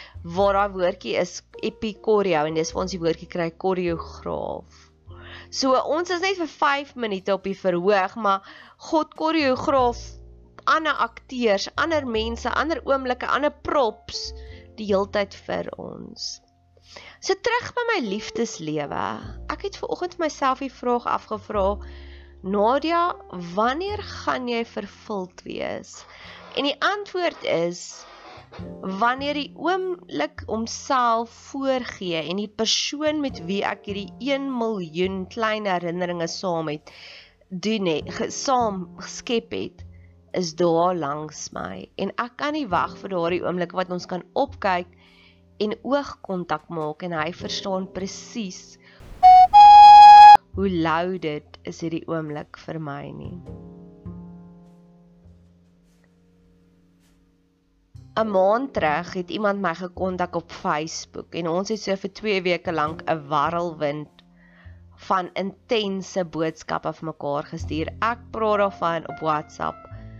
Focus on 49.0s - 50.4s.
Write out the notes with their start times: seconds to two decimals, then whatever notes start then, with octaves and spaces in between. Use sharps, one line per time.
49.23 F#5
49.53 G#5